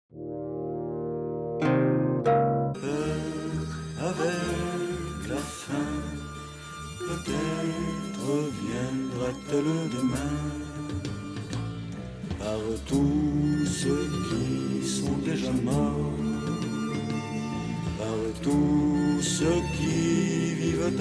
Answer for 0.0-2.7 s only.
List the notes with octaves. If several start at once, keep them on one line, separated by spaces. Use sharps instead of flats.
D#2 A#2
C3 D#3
C#2 A#4 F5